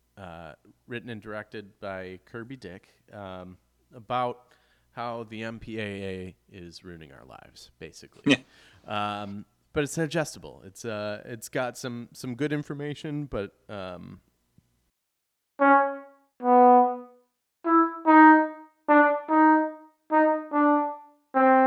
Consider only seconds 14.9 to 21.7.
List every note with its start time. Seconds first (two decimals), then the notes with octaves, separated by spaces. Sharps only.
15.61 C#4
16.43 B3
17.66 E4
18.07 D#4
18.89 D4
19.30 D#4
20.12 D#4
20.53 D4
21.35 C4